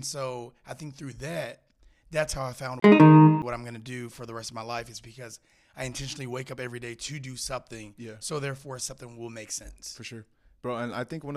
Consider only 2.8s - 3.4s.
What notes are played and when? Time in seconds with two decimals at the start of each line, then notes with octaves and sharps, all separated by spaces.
2.84 G#3
2.92 D#4
3.00 D#3